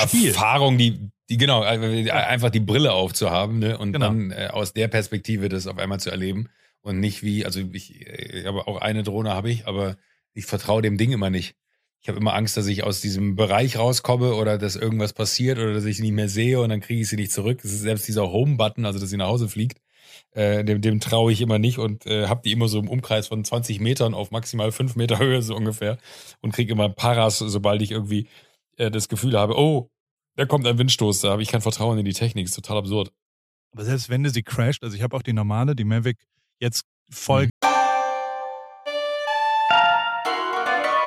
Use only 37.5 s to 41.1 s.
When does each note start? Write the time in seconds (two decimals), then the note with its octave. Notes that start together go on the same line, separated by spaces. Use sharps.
37.62 C5 D5 G5 A5
38.86 D5
39.27 A5
39.71 F5 A#5
40.25 E4 F#4 A#4 C6
40.53 A#3 F#4
40.66 B3 D4 F4 D5
40.84 D5 D#5 B5 C#6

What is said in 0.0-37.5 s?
Erfahrung, die, die genau, äh, einfach die Brille aufzuhaben, ne? Und Genau. dann äh, aus der Perspektive das auf einmal zu erleben. Und nicht wie, also ich, ich habe auch eine Drohne habe ich, aber ich vertraue dem Ding immer nicht. Ich habe immer Angst, dass ich aus diesem Bereich rauskomme oder dass irgendwas passiert oder dass ich sie nicht mehr sehe und dann kriege ich sie nicht zurück. Das ist selbst dieser Home-Button, also dass sie nach Hause fliegt, äh, dem, dem traue ich immer nicht und äh, habe die immer so im Umkreis von 20 Metern auf maximal 5 Meter Höhe so ungefähr und kriege immer Paras, sobald ich irgendwie äh, das Gefühl habe, oh, da kommt ein Windstoß, da habe ich kein Vertrauen in die Technik, ist total absurd. Aber selbst wenn du sie crasht, also ich habe auch die normale, die Mavic, jetzt voll Mhm.